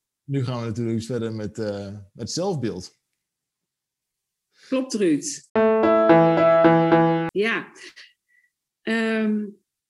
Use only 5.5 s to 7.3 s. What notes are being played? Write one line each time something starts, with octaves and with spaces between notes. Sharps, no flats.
A3
E4
E3
E4
E3
E3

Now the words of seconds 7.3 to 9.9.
Ja. Um,